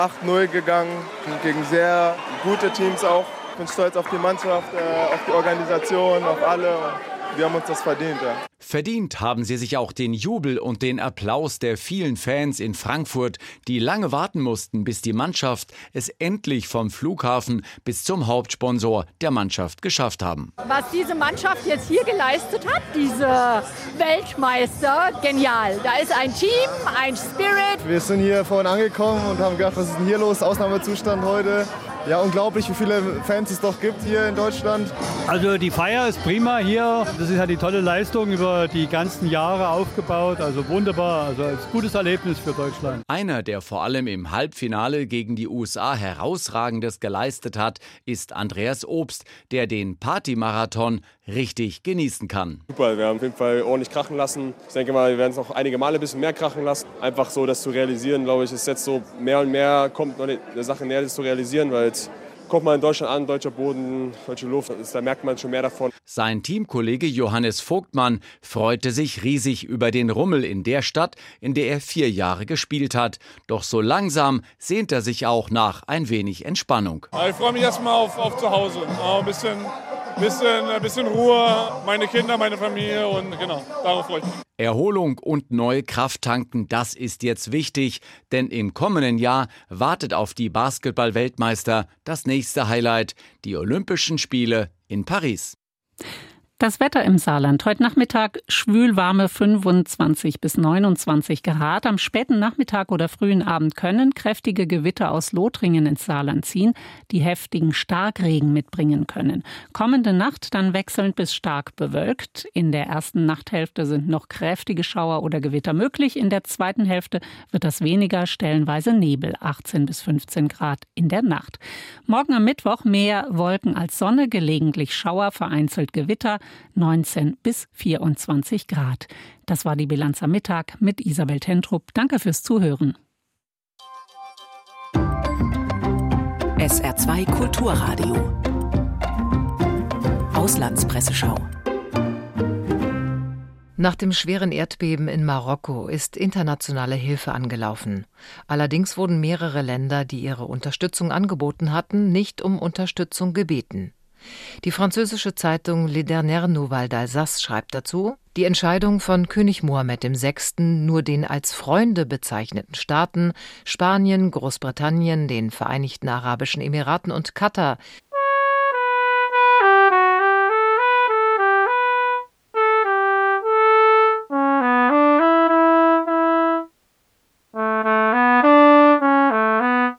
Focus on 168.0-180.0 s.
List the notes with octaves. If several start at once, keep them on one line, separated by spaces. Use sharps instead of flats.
C#5
B4
B4
G4
F#4
G4
A4
B4
A4
G4
B4
A4
G4
A4
C#4
B3
D4
E4
E4
E4
A3
A3
B3
D4
C#4
A3
B3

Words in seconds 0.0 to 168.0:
8-0 gegangen, gegen sehr gute Teams auch. Ich bin stolz auf die Mannschaft, äh, auf die Organisation, auf alle wir haben uns das verdient. Verdient haben sie sich auch den Jubel und den Applaus der vielen Fans in Frankfurt, die lange warten mussten, bis die Mannschaft es endlich vom Flughafen bis zum Hauptsponsor der Mannschaft geschafft haben. Was diese Mannschaft jetzt hier geleistet hat, diese Weltmeister, genial. Da ist ein Team, ein Spirit. Wir sind hier vorhin angekommen und haben gedacht, was ist denn hier los? Ausnahmezustand heute. Ja, unglaublich, wie viele Fans es doch gibt hier in Deutschland. Also die Feier ist prima hier. Das ist ja die tolle Leistung über die ganzen Jahre aufgebaut. Also wunderbar, also ein gutes Erlebnis für Deutschland. Einer, der vor allem im Halbfinale gegen die USA herausragendes geleistet hat, ist Andreas Obst, der den Partymarathon richtig genießen kann. Super, wir haben auf jeden Fall ordentlich krachen lassen. Ich denke mal, wir werden es noch einige Male ein bisschen mehr krachen lassen. Einfach so das zu realisieren, glaube ich, ist jetzt so mehr und mehr kommt eine Sache näher, das zu realisieren, weil kommt man in Deutschland an, deutscher Boden, deutsche Luft, da merkt man schon mehr davon. Sein Teamkollege Johannes Vogtmann freute sich riesig über den Rummel in der Stadt, in der er vier Jahre gespielt hat. Doch so langsam sehnt er sich auch nach ein wenig Entspannung. Ich freue mich erstmal auf, auf zu Hause. Ein bisschen bisschen, ein bisschen Ruhe, meine Kinder, meine Familie und genau, darauf freue ich mich. Erholung und neue Kraft tanken, das ist jetzt wichtig, denn im kommenden Jahr wartet auf die Basketball-Weltmeister das nächste Highlight, die Olympischen Spiele in Paris. Das Wetter im Saarland. Heute Nachmittag schwülwarme 25 bis 29 Grad. Am späten Nachmittag oder frühen Abend können kräftige Gewitter aus Lothringen ins Saarland ziehen, die heftigen Starkregen mitbringen können. Kommende Nacht dann wechselnd bis stark bewölkt. In der ersten Nachthälfte sind noch kräftige Schauer oder Gewitter möglich. In der zweiten Hälfte wird das weniger, stellenweise Nebel, 18 bis 15 Grad in der Nacht. Morgen am Mittwoch mehr Wolken als Sonne, gelegentlich Schauer, vereinzelt Gewitter. 19 bis 24 Grad. Das war die Bilanz am Mittag mit Isabel Tentrup. Danke fürs Zuhören. SR2 Kulturradio. Auslandspresseschau. Nach dem schweren Erdbeben in Marokko ist internationale Hilfe angelaufen. Allerdings wurden mehrere Länder, die ihre Unterstützung angeboten hatten, nicht um Unterstützung gebeten. Die französische Zeitung Les Dernières Nouvelles d'Alsace schreibt dazu, die Entscheidung von König Mohammed VI., nur den als Freunde bezeichneten Staaten Spanien, Großbritannien, den Vereinigten Arabischen Emiraten und Katar,